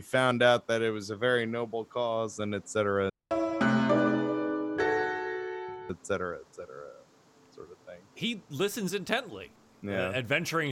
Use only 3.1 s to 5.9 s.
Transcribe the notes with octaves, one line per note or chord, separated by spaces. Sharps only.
E4 C#5
C3 A3 F#6
D#4 G#4 B4 D5
F#4 A4 G#6 A#6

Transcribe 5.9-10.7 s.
etc et cetera et cetera sort of thing He listens intently. Yeah. Uh, adventuring